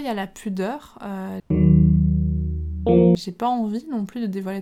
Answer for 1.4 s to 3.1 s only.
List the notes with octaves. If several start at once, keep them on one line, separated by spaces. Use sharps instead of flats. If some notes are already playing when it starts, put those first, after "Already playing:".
D#2 D#3 F#3
F3 A#3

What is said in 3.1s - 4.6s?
j'ai pas envie non plus de dévoiler